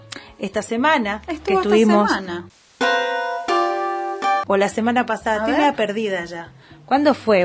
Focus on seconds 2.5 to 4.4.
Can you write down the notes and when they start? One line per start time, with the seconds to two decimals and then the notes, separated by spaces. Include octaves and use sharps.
2.81 B4 C5 F5 A#5
3.48 F4 G4 D5
4.22 D5 G5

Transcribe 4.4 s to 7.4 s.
o la semana pasada, A estoy ver. media perdida ya. ¿Cuándo fue?